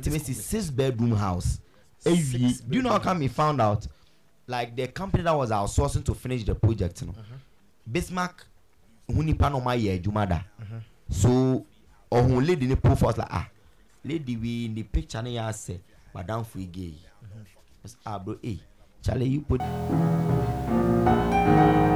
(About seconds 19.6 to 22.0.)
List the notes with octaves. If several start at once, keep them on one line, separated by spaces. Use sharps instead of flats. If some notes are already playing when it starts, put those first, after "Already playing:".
Already playing: E1 F#5
E2 C#3 E3
C2
A#2 F3
A#1 F#5
G5
G#2 D#3
F#5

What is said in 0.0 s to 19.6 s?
this tẹmẹ si conversation. six bedroom house ewie do you know how come he found out like the company that was outsourcing to finish the project no bismarck hu nipa na ɔmo ayɛ adwuma da. So ɔhun lady ne profile like ah lady wi the picture ne yɛ asɛ madam fo ige yi. Said, ah bro eh charlie you put